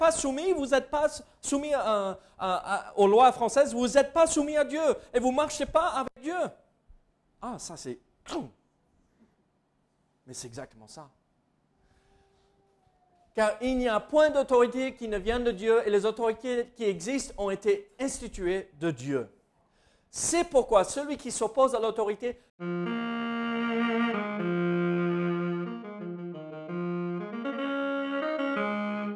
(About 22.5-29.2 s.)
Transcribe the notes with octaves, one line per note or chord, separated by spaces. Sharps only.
F3
A#3
G#3
F3
A#3
G#3
F3
F3
D#3
D#3
F3
G#3
A#3
C#4
A#3
C#4
D#4
C#4
G#3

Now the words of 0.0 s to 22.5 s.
pas soumis, vous n'êtes pas soumis aux lois françaises, vous n'êtes pas soumis à Dieu et vous ne marchez pas avec Dieu. Ah, ça c'est... Mais c'est exactement ça. Car il n'y a point d'autorité qui ne vient de Dieu et les autorités qui existent ont été instituées de Dieu. C'est pourquoi celui qui s'oppose à l'autorité